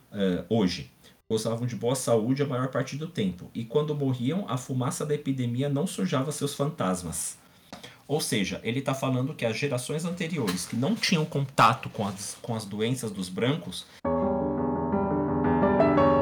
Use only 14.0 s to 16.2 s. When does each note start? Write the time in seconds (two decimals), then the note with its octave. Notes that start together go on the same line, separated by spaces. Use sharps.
14.04 E2 C#5
14.22 G3
14.40 D3
14.57 E2
14.75 E2
14.92 G3
15.10 D3
15.28 E2
15.44 E2
15.62 G3 D5
15.79 D3 E5
15.97 E2 C#5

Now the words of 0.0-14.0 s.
uh, hoje gozavam de boa saúde a maior parte do tempo, e quando morriam, a fumaça da epidemia não sujava seus fantasmas. Ou seja, ele está falando que as gerações anteriores que não tinham contato com as, com as doenças dos brancos